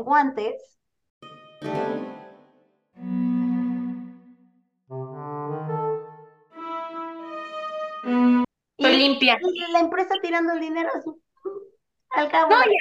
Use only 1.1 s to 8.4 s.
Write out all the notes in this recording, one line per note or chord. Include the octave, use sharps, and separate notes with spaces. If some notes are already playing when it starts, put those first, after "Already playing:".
D#5
G3 A3 D4 D#4
B3 C4 D4 G#5
F#3 B3
C3
D3
D#3
A4
E4
D#5
B3